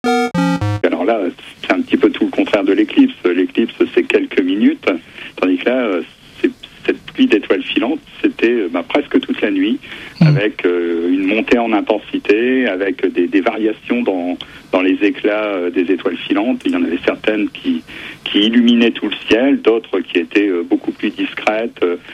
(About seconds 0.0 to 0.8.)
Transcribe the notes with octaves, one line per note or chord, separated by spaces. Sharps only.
B3 A#4 F#5
F3 C#4
G#2